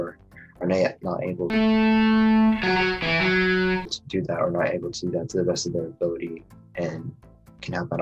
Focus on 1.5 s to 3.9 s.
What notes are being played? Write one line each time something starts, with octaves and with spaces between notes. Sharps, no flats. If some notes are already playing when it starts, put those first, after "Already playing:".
Already playing: A3
F#3
F#3
E3
F#3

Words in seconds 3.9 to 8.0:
to do that or not able to do that to the best of their ability and can help out